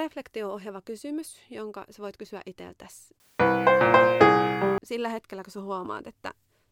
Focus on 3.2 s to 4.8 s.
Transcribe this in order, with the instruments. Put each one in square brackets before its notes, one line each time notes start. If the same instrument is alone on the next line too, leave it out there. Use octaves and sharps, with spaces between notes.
[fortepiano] C2 B4
C5
A#2
C5
C2 G#4
G3